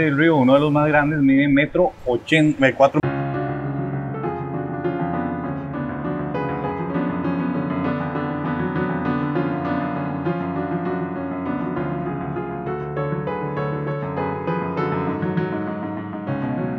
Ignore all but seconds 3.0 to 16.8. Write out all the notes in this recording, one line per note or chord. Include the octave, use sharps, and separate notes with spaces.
C#2 C#4 F4
C#3
C#2 D4 F#4
C#2
C#3
F#3
C#2
C#2
A4
F2 F4 G#4
C#3
F2 D4 F#4
F2 D4
F3 C#4 F4
F2
F2 B3 D4
F2
D2 C#4
C#3
D2 B3 D4
D2
F3 D4 F#4
D2
C#3 G#4 B4
D2
F#2 G#4 B4
F3
C#4
F3 B3 D4
F#2
F3 C#4
F3 B3
D3 C#4
F#2
D3 B3 D4
F2
D3 B3 D4
D3
F2 B3 D4
F#3
F#3 B3 D4
F2
D3 B3 D4
D3
F3 C#4 F4
F#2
F#2 B3 D4
F#2
D3 C#4
F#2
F3 C#4 F4
F#2
F3 D4 F#4
F3
F#2 D4 F#4
F3
F#2 C#4
F#2
D2 B3 D4
F3 F#4
D2 C#4 F4
F3
C#3 F4 G#4
D2
D2 F4 G#4
D2
D2 F#4 A4
D2
D3 A4 C#5
F#3
D2 G#4 B4
D3
D2 A4 C#5
D3
D3 A4 C#5
F#2
F#2 G#4 B4
F#2
F3 G#4 B4
F#2
D3 F#4 A4
F#2
G#2
F#3
F#3
G#2
G#2
G#2
G#2
G#2
C#2 C#4
B2
F#3 C#4